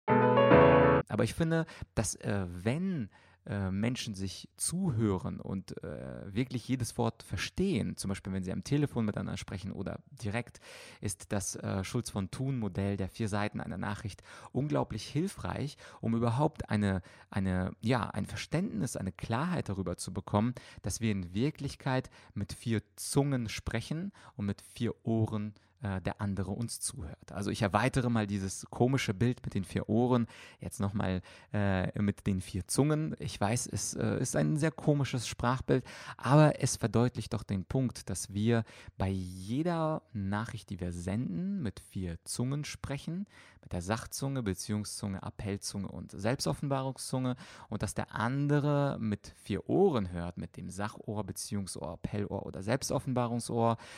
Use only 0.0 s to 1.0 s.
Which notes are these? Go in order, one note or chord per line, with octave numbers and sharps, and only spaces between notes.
B2 G#3 A4
B4
C#5
E2 C#3 E3 A3 B4
C#5
B4
A4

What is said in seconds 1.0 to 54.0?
Aber ich finde, dass äh, wenn äh, Menschen sich zuhören und äh, wirklich jedes Wort verstehen, zum Beispiel wenn sie am Telefon miteinander sprechen oder direkt, ist das äh, Schulz von Thun-Modell der vier Seiten einer Nachricht unglaublich hilfreich, um überhaupt eine, eine, ja, ein Verständnis, eine Klarheit darüber zu bekommen, dass wir in Wirklichkeit mit vier Zungen sprechen und mit vier Ohren äh, der andere uns zuhört. Also ich erweitere mal dieses komische Bild mit den vier Ohren, jetzt nochmal äh, mit den vier Zungen. Ich weiß, es äh, ist ein sehr komisches Sprachbild, aber es verdeutlicht doch den Punkt, dass wir bei jeder Nachricht, die wir senden, mit vier Zungen sprechen, mit der Sachzunge, Beziehungszunge, Appellzunge und Selbstoffenbarungszunge und dass der andere mit vier Ohren hört, mit dem Sachohr, Beziehungsohr, Appellohr oder Selbstoffenbarungsohr